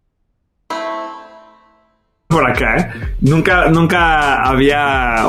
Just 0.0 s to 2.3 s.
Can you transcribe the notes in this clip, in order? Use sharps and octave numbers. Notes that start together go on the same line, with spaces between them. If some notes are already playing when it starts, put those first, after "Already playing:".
A3 C4 E4